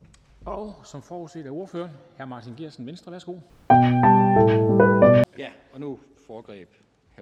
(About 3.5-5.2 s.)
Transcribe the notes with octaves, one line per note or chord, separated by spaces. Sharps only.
B2 G5
G3 A5
A2 A4
G3
B4
B2 D5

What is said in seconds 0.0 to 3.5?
Og som forudset af ordføreren, hr. Martin Gersen, Venstre, værsgo.